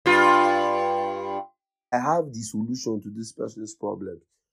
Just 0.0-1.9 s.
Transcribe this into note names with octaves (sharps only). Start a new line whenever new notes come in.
G2 F4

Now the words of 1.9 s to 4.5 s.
have the solution to this person's problem.